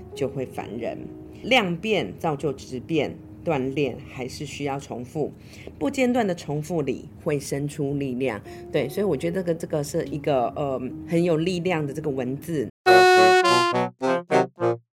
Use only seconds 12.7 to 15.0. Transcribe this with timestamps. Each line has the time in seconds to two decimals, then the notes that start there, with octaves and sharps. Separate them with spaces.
12.87 A#2 F#3 F#4
13.15 A2 F#3
13.44 B2 F#3 F4
13.73 B2 F#3
14.01 C3 F3
14.30 C3 D#3 F#3
14.59 A#2 F3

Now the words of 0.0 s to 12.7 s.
就会烦人。量变造就质变。锻炼还是需要重复，不间断的重复里会生出力量。对，所以我觉得这个这个是一个呃很有力量的这个文字。